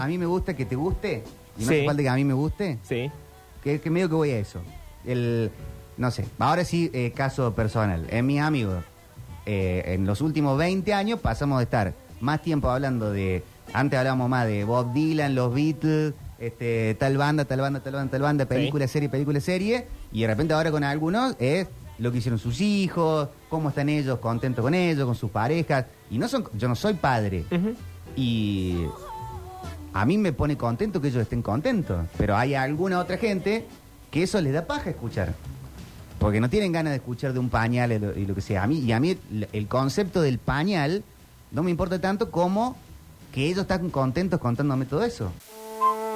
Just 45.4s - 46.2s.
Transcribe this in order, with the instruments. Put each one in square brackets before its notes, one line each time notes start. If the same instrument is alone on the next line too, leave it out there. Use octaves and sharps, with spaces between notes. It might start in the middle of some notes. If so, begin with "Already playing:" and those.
[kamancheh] A3
[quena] C6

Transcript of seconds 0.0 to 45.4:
A mí me gusta que te guste y no Sí. hace falta que a mí me guste. Sí. Que, que medio que voy a eso. El, no sé, ahora sí, eh, caso personal. En mis amigos, eh, en los últimos 20 años pasamos de estar más tiempo hablando de. Antes hablábamos más de Bob Dylan, los Beatles, este, tal banda, tal banda, tal banda, tal banda, película, serie, película, serie. Y de repente ahora con algunos es lo que hicieron sus hijos, cómo están ellos, contentos con ellos, con sus parejas. Y no son, yo no soy padre. Y a mí me pone contento que ellos estén contentos. Pero hay alguna otra gente que eso les da paja escuchar. Porque no tienen ganas de escuchar de un pañal y lo, y lo que sea. A mí, y a mí el- el concepto del pañal no me importa tanto como que ellos están contentos contándome todo eso.